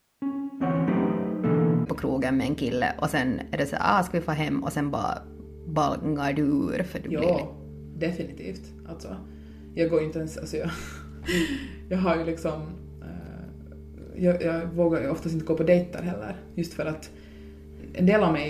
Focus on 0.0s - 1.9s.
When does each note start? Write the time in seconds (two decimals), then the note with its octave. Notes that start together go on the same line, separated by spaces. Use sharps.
0.22 C#4
0.60 D2 E3 C4 C#4 C#5 F#5
0.87 F#3 A3 D#4 G4 B4 C5
1.44 B2 D3 E3 A#3 A4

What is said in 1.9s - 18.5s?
på krogen med en kille och sen är det så ah ska vi få hem och sen bara balngar du ur för du jo, blir... definitivt. Alltså, jag går inte ens, alltså jag, jag har ju liksom, eh, jag, jag vågar ju oftast inte gå på dejter heller, just för att en del av mig